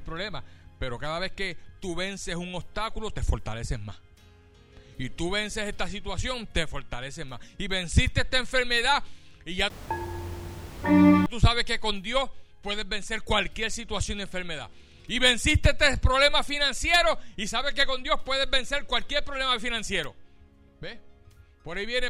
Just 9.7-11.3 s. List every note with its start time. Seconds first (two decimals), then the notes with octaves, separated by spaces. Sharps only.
9.91 F2
10.84 F#2 F#3 D4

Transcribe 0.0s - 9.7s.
y problemas. Pero cada vez que tú vences un obstáculo, te fortaleces más y tú vences esta situación, te fortaleces más. Y venciste esta enfermedad y ya